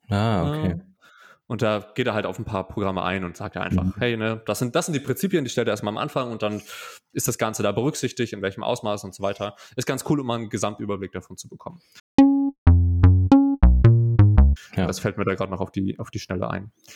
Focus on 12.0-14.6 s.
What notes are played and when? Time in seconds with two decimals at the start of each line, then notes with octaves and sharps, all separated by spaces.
12.18 C#4
12.67 F2
13.03 F#2
13.32 C#4
13.63 B1
13.84 A#2
14.19 G#2
14.38 C#2